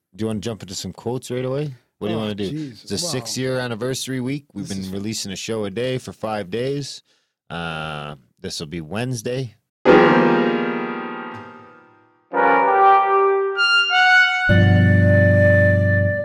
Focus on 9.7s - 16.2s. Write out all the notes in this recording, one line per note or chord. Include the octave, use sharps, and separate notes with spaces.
D#3 F3 G3 A#3 B3 G#4
F3 G3 C#4 A#4 B4
G4
F6
F#5
G2 B2 F3 D5